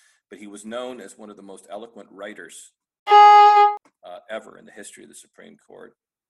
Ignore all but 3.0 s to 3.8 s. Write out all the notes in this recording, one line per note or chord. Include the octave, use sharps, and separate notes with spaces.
G#4